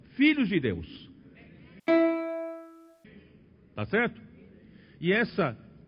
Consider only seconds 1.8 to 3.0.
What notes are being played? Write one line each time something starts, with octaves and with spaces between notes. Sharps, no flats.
E4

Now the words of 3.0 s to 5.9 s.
Tá certo? E essa